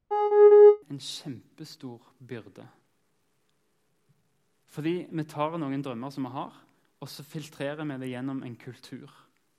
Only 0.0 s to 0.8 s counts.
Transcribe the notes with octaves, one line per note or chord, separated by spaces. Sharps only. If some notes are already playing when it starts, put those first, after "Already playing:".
G#4
G#4
G#4